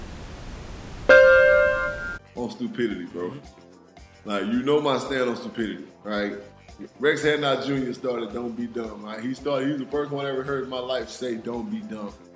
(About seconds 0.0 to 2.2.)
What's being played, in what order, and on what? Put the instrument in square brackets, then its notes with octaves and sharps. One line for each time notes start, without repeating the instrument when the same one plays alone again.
[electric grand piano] C5 D5 F6 G6